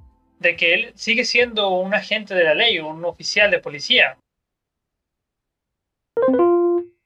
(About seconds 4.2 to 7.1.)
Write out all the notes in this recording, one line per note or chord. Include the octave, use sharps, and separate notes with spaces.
A#4
C5
C4
B4
F4